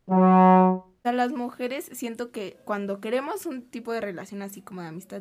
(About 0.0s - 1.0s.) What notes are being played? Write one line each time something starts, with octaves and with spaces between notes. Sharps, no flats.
F#3